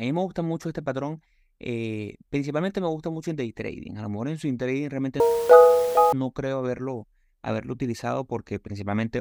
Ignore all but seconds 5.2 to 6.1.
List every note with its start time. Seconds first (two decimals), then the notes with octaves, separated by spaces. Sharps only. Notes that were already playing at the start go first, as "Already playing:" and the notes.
Already playing: A#4 E5 A#5
5.49 B4 E5 G#5 D#6 F#6
5.95 B4 E5 G#5 D#6